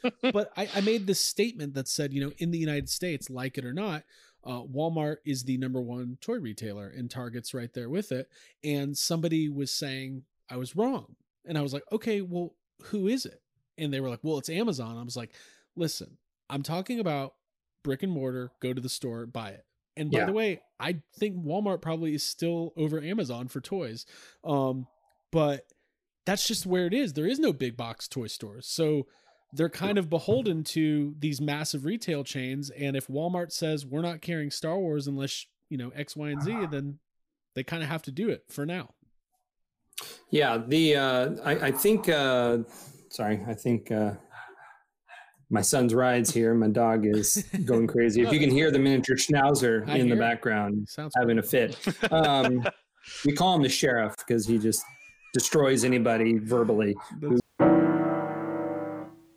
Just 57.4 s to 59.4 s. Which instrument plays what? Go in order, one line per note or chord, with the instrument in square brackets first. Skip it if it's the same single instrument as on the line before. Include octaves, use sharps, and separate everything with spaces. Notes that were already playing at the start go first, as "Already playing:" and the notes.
[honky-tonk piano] A2 D#3 F#3 B3 D4 E4